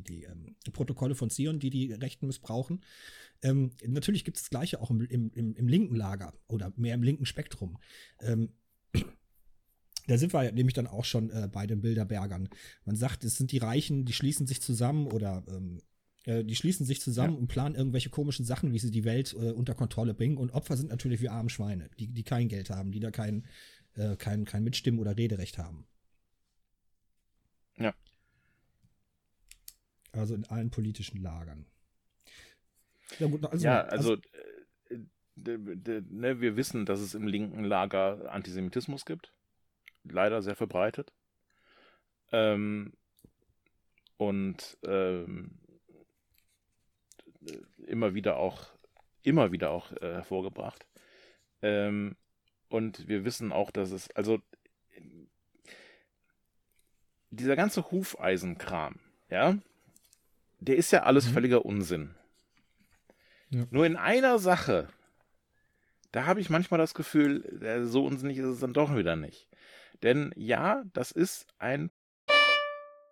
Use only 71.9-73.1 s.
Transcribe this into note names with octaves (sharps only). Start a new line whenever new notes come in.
D5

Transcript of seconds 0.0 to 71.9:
die, ähm, Protokolle von Zion, die die Rechten missbrauchen. Ähm, natürlich gibt es das Gleiche auch im, im, im linken Lager oder mehr im linken Spektrum. Ähm, da sind wir nämlich dann auch schon äh, bei den Bilderbergern. Man sagt, es sind die Reichen, die schließen sich zusammen oder ähm, äh, die schließen sich zusammen ja. und planen irgendwelche komischen Sachen, wie sie die Welt äh, unter Kontrolle bringen. Und Opfer sind natürlich wie arme Schweine, die, die kein Geld haben, die da kein, äh, kein, kein Mitstimmen oder Rederecht haben. Ja. Also in allen politischen Lagern. Ja, gut, also, ja, also, also ne, wir wissen, dass es im linken Lager Antisemitismus gibt leider sehr verbreitet. Ähm, und ähm, immer wieder auch immer wieder auch äh, hervorgebracht. Ähm, und wir wissen auch, dass es also dieser ganze Hufeisenkram, ja, der ist ja alles mhm. völliger Unsinn. Ja. Nur in einer Sache, da habe ich manchmal das Gefühl, äh, so unsinnig ist es dann doch wieder nicht. Denn ja, das ist ein